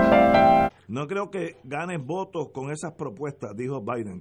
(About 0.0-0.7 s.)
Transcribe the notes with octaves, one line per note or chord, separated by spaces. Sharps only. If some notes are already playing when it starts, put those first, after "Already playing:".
Already playing: A2 G3 C4 C5 E5
D5 F5
E5 G5